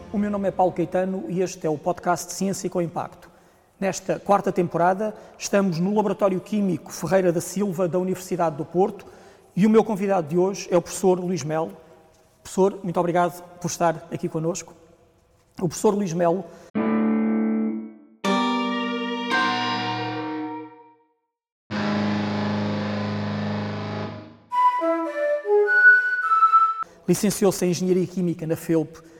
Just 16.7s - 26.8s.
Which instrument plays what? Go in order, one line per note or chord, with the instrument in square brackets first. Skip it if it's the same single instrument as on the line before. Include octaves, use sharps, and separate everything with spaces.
[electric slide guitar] A3 D4 E4
[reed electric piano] G3 B3 [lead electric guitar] A#4 [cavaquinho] D5
[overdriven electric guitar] D#4 F#5 [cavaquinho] C5
[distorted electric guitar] D#2 G#2
[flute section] B5
E4
D5
G#4
F#6
E6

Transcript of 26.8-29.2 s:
licenciou-se em Engenharia Química na FEUP